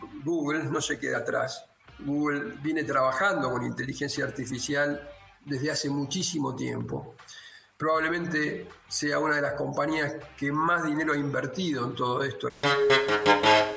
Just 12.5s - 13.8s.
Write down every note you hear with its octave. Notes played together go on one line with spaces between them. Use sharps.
C#3
C3
G#2
G2
G#2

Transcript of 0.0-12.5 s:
Google no se queda atrás. Google viene trabajando con inteligencia artificial desde hace muchísimo tiempo. Probablemente sea una de las compañías que más dinero ha invertido en todo esto a